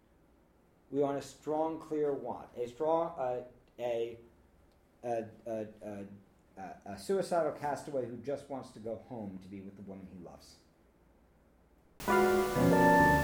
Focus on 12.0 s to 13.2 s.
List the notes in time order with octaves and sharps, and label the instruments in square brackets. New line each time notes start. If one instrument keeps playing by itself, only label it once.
[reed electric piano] G#3 F4 F#4 [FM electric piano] B4 D5 F5
[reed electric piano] D#2 F3 C#4 [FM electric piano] B2
[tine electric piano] A#4 D5 [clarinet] A5
[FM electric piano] D2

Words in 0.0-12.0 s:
We want a strong, clear want. A strong, uh, a, a, a, a, a suicidal castaway who just wants to go home to be with the woman he loves.